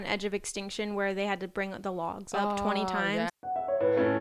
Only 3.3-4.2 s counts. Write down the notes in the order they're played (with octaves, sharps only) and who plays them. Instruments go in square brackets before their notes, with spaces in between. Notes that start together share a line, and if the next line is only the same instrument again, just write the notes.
[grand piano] F#5
E5
C#5
[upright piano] A2 [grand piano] B4
[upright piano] A3 C#4 E4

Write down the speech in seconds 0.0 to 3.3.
Edge of Extinction where they had to bring the logs up 20 Oh, times.